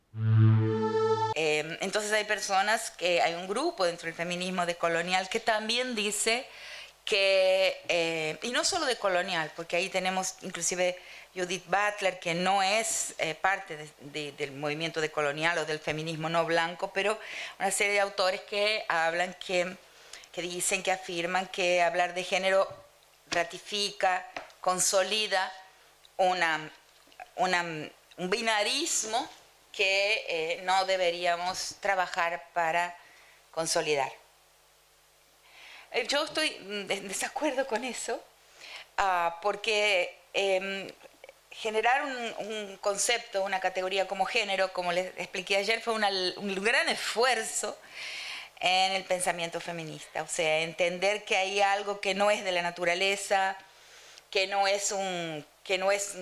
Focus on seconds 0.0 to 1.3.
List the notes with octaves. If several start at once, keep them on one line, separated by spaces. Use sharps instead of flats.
A2
A4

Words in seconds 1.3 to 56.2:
eh, entonces hay personas que, hay un grupo dentro del feminismo decolonial que también dice que, eh, y no solo de colonial, porque ahí tenemos inclusive Judith Butler, que no es eh, parte del movimiento de colonial o del feminismo no blanco, pero una serie de autores que hablan, que, que dicen, que afirman que hablar de género ratifica, consolida una, una, un binarismo que eh, no deberíamos trabajar para consolidar. Eh, yo estoy en desacuerdo con eso, ah, porque em, generar un, concepto, una categoría como género, como les expliqué ayer, fue un gran esfuerzo en el pensamiento feminista. O sea, entender que hay algo que no es de la naturaleza, que no es un que no es,